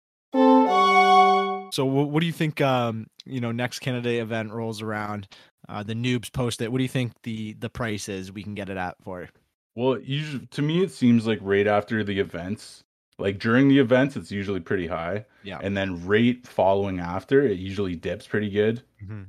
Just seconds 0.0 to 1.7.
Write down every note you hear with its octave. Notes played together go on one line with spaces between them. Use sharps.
C4 A4
G3 F#5 C#6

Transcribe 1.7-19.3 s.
So what, what do you think? Um, you know, next Canada Day event rolls around, uh, the noobs post it. What do you think the the price is we can get it at for? Well, usually to me, it seems like right after the events, like during the events, it's usually pretty high, Yeah. and then right following after, it usually dips pretty good,